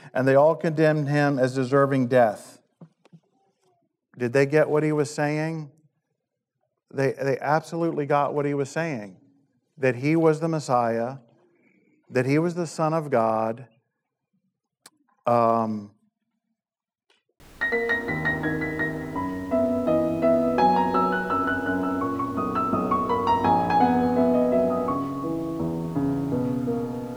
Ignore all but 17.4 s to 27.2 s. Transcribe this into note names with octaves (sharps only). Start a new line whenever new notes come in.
A#6
A#3 B6
A#6
D#2 B6
A#6
D#3 G#6
B6
D#2 A#6
F#2 B5
B3 E5
E3 D#5
B3 E5
F#3 G#5
A#5
F#3 E6
F#6
F#2 E6
F#6
F#2 F#6
E6
A#2 C#6
C#6
B1 D#6
E6
B1 D#6
C#6
A#3 B5
A#5
A#1 G#5
G#5
B3 F#5
B3 E5
D#5
F#3 E5
D#6
C#3 C#6
E3
E2
C#3
B2
A#3